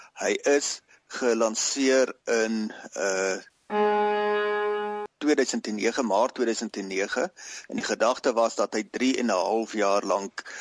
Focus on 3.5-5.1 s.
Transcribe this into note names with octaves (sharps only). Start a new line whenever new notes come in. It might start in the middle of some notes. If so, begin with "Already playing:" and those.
G#3